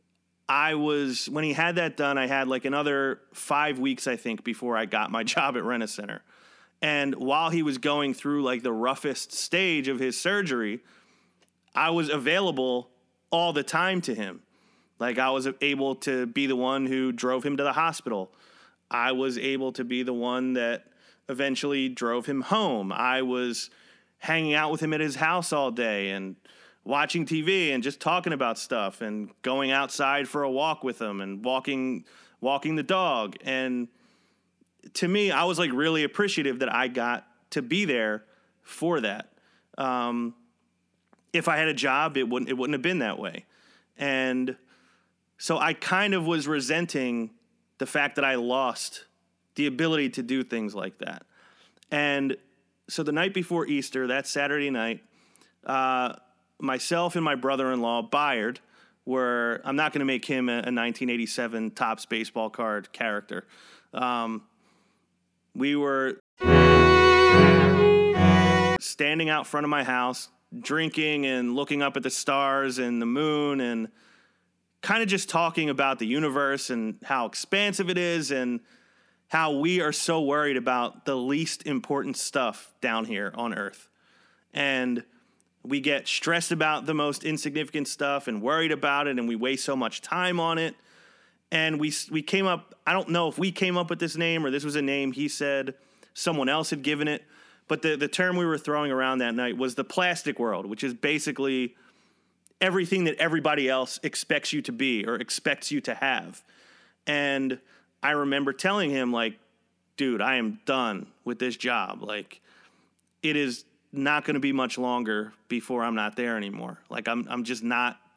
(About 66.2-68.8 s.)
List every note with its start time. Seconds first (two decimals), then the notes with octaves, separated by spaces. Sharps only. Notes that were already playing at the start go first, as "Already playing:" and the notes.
66.43 E2 C#3 E3 F#4 B4
67.30 F#2 C#3 E3
67.74 G#4
68.16 F#2 E3 F#4 B4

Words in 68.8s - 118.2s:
standing out front of my house, drinking and looking up at the stars and the moon and kind of just talking about the universe and how expansive it is and how we are so worried about the least important stuff down here on earth. And we get stressed about the most insignificant stuff and worried about it and we waste so much time on it. And we we came up I don't know if we came up with this name or this was a name he said someone else had given it, but the the term we were throwing around that night was the plastic world, which is basically everything that everybody else expects you to be or expects you to have. And I remember telling him like, dude, I am done with this job. Like it is not going to be much longer before I'm not there anymore. Like I'm I'm just not